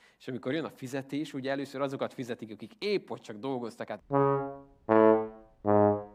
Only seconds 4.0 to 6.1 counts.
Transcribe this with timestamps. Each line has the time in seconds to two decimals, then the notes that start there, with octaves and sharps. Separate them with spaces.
4.12 C#3
4.89 A2
5.66 G#2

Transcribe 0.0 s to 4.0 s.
És amikor jön a fizetés, ugye először azokat fizetik, akik épp hogy csak dolgoztak, hát